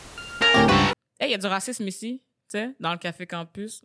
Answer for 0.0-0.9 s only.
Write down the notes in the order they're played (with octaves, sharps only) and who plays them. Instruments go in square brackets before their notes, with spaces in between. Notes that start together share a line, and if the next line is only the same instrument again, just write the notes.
[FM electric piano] F6
[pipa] C#3 [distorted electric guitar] A#4 [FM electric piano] G#5 A5
[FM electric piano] D2 A2 C3 [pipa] A#3 C#4 G4
[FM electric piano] C#2 G2 [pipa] C4 F4 F#4 [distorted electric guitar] A4 B4